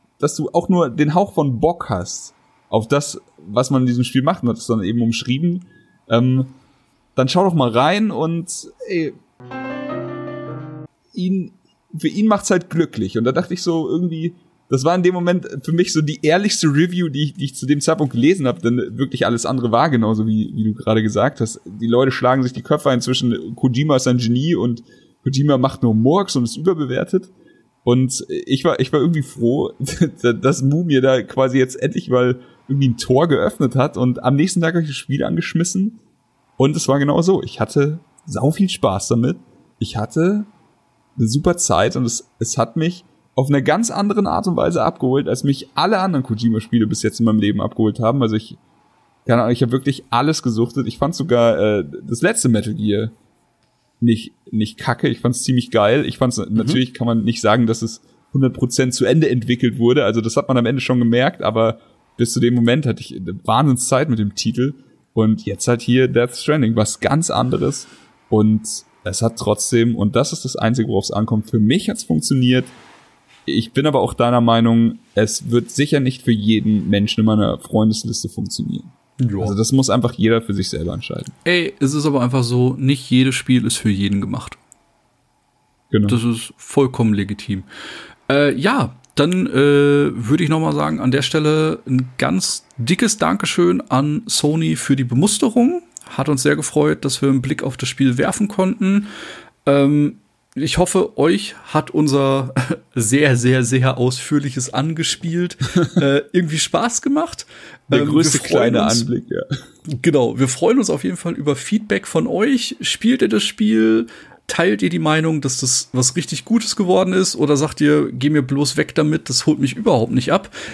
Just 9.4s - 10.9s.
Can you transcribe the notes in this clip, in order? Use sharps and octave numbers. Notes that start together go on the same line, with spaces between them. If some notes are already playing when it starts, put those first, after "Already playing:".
Already playing: B2
C4 C5
C5
D4 D5
C3 F3 D#4 D#5
D4 D5
D4 D5
C3 D#3